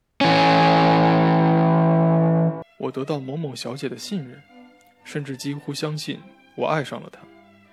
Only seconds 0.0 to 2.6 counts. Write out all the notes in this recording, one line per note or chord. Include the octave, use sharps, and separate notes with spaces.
E3 C#4